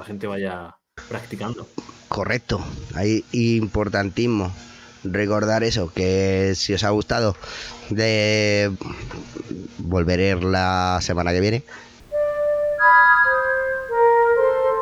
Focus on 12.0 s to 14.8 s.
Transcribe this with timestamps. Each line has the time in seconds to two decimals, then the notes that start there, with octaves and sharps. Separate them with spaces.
12.12 D5
12.79 B5 D#6 F6 G#6
13.24 C5
13.90 A#4
14.37 A4 C5 C6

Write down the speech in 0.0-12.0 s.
gente vaya practicando. correcto. Ahí importantísimo recordar eso, que si os ha gustado, de volveré la semana que viene.